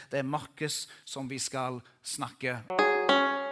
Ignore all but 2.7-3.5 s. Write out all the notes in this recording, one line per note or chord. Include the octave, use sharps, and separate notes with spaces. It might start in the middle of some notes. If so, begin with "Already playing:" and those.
Already playing: F#3
G#4
C#4